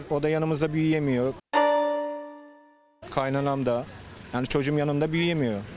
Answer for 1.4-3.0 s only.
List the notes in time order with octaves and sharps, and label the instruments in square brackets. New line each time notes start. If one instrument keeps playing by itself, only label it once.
[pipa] D4 A#4 D5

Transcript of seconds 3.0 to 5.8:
Kaynanam da. Yani çocuğum yanımda büyüyemiyor.